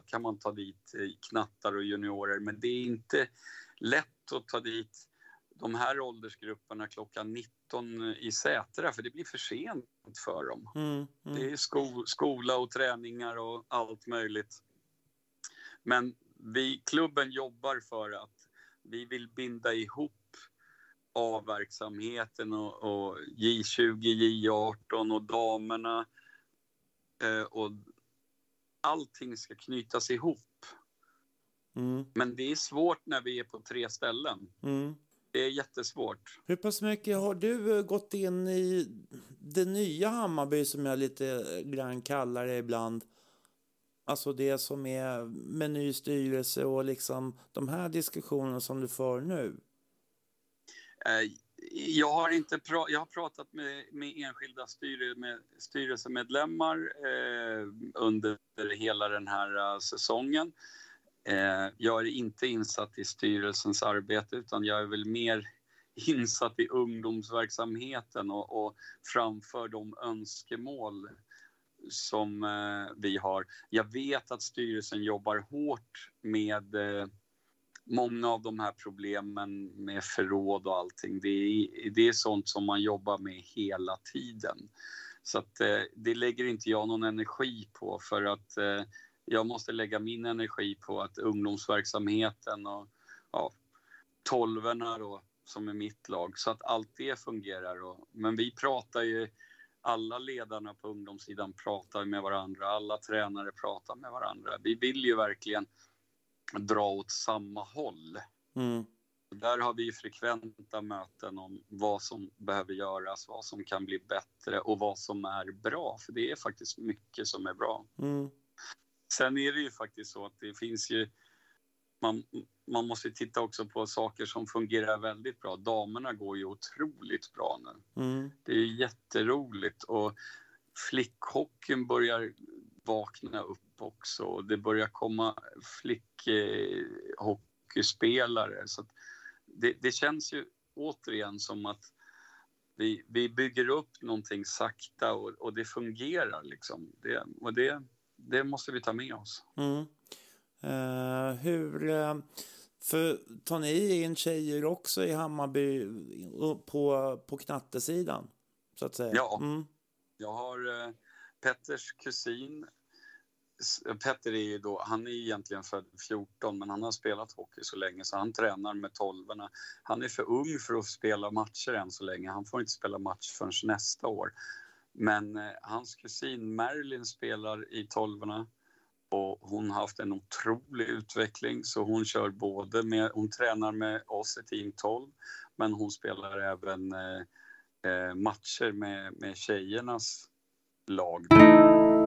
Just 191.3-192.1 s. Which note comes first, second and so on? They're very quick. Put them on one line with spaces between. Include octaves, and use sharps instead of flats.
E4 A3 D#4